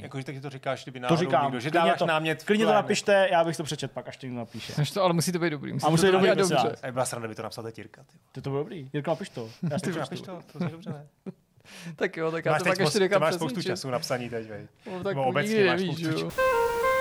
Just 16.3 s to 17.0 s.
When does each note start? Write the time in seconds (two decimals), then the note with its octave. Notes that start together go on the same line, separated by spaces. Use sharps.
16.38 C5
16.52 A#4
16.68 A#4
16.83 C5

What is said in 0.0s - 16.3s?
Jako, že taky to říkáš, kdyby to náhodou říkám, někdo, že dáváš to, námět. klidně to napište, já bych to přečet pak, až to někdo napíše. Než to, ale musí to být dobrý. Musí A musí to být dobrý, udělat prosím dobře. vás. A byla sranda, by to napsal Jirka. Ty. To, to bylo dobrý. Jirko, napiš to. Já si Ty to napiš to, to je dobře, ne? Tak jo, tak já Máš to teď pak ještě spoustu, ty někam máš spoustu času na psaní teď, vej. No, tak Nebo obecně nikdy máš nevíš, spoustu že jo.